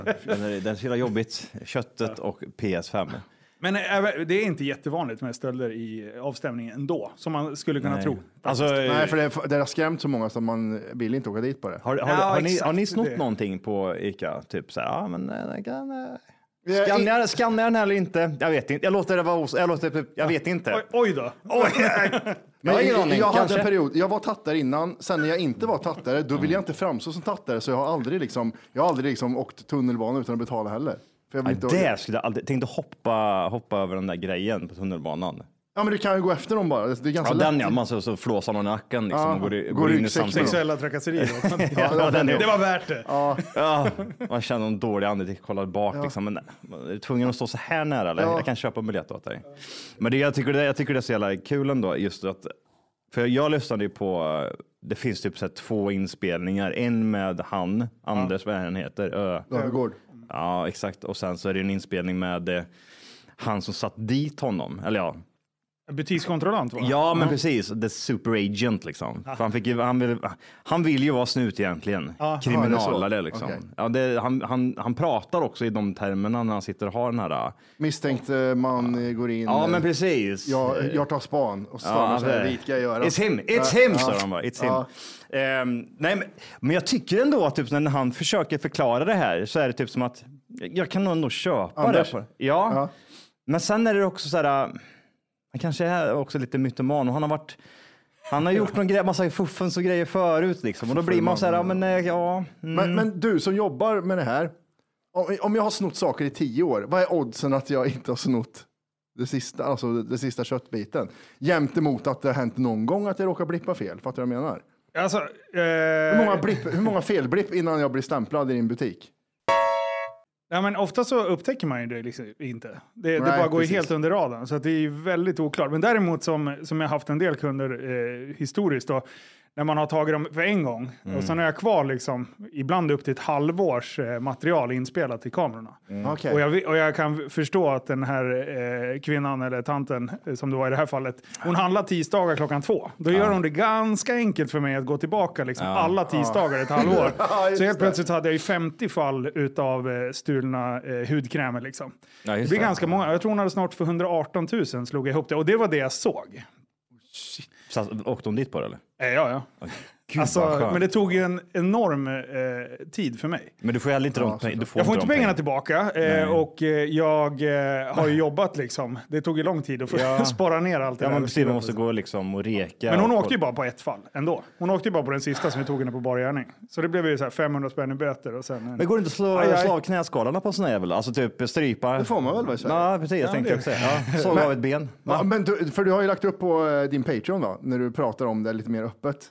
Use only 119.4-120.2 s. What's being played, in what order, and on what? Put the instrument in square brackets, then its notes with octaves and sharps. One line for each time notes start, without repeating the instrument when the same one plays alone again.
[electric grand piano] C#5 E5 A#5 C#6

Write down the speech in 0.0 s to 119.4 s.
den är, den är så jobbigt. Köttet och PS5. Men även- det är inte jättevanligt med stölder i avstämningen ändå, som man skulle kunna Nej. tro. Alltså, Nej, för det, det har skrämt så många så man vill inte åka dit på det. har, har, Ja, har, ni, har ni snott det. någonting på Ica? Typ så här, ja men eh, kan... eh, Skannar jag- skannar jag den eller inte? Jag vet inte. Jag låter det vara os- jag, låter, jag vet inte. Oj, oj då! Oj, jag har ingen jag, aning. jag hade Kanske. en period, jag var tattare innan, sen när jag inte var tattare, då ville jag inte framstå som tattare, så jag har aldrig liksom, jag har aldrig liksom åkt tunnelbana utan att betala heller. För Ja, inte, det skulle jag aldrig... Tänkte hoppa, hoppa över den där grejen på tunnelbanan. ja men du kan ju gå efter dem bara, det är ganska Ja, lätt. den ja. Man så, så flåsar någon i nacken liksom. Ja, och går, i, går går in i samtalet. Sexuella trakasserier. Ja, den är- det var värt det. Ja, man känner en dålig ande, kollar bak liksom. Men är tvungen att stå så här nära eller? Ja. Jag kan köpa en biljett åt dig. Men det, jag, tycker det, jag tycker det är så jävla kul ändå, just att för jag lyssnade ju på, det finns typ så här två inspelningar, en med han, Anders, vad han heter, Ö. Övergård. Ja, exakt. Och sen så är det en inspelning med eh, han som satt dit honom. Eller ja, Butikskontrollant va? Ja, men precis. The super agent liksom. För han, fick ju, han, vill, han vill ju vara snut egentligen. Ja. Kriminalare Ja, så. liksom. Okej. Ja, det, han, han, han pratar också i de termerna när han sitter och har den här. äh, Misstänkt eh, man eh, går in, Ja, men eh, precis. jag, jag tar span och Ja, ja, så här, det- dit ska jag göra. It's him, it's Ja, him, ja. står han bara. It's him. Ja. Ehm, nej, men, men jag tycker ändå att typ, när han försöker förklara det här så är det typ som att jag kan nog ändå köpa Anders? det. På, ja. Ja. men sen är det också så här, äh, han kanske är också lite mytoman och han har varit han har gjort någon grej, massa fuffens och grejer förut liksom. Och då blir man så här, ja men eh, ja. Mm. Men, men du som jobbar med det här, om, om jag har snott saker i tio år, vad är oddsen att jag inte har snott det sista, alltså det sista köttbiten? Jämt emot att det har hänt någon gång att jag råkar blippa fel, fattar du vad jag menar? Alltså, Hur eh, många, blipp, hur många felblipp innan jag blir stämplad i din butik?